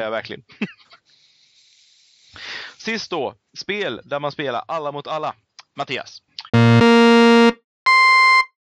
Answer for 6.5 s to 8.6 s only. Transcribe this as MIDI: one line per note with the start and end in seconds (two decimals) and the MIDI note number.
6.54 6.79 46
6.81 7.49 58
7.86 8.41 84